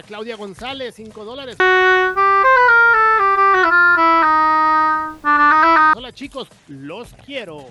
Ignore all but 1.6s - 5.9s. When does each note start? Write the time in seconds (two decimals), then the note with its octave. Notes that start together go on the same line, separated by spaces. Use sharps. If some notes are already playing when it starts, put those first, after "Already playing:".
Already playing: F#4
2.17 G4
2.44 C5
2.56 B4
2.68 A#4
2.94 A4
3.19 G4
3.37 G4
3.54 F#4
3.64 E4
3.71 F4
3.97 E4
4.23 D#4
5.25 D4
5.38 D4
5.51 D#4
5.63 E4
5.77 D#4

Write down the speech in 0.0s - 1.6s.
Claudia González, 5 dólares.